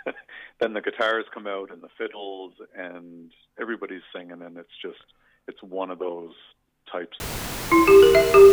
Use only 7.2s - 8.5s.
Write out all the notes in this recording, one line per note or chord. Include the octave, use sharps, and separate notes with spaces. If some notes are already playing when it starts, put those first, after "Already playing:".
E4
G4
A#4
E5
G4